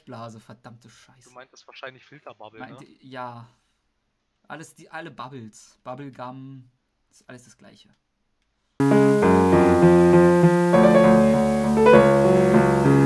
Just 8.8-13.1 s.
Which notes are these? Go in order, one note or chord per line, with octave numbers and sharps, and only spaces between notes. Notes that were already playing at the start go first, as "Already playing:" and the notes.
Already playing: C#3
G#3
F#2
F2
F3
F3
F3
D2 C#5
D5
C#5
D2
D2
D2
A4
B4
C#2 C#5
F#3
C#2
C#3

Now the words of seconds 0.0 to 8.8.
Blechblase, verdammte Scheiße. Du meinst das wahrscheinlich Filterbubble, Meinte, ne? Ja. Alles, die, alle Bubbles. Bubblegum, ist alles das Gleiche.